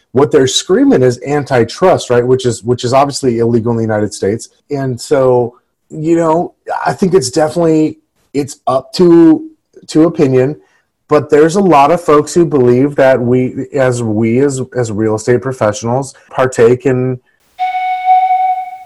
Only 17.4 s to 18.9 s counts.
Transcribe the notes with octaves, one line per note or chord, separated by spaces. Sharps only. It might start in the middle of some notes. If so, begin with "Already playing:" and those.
F#5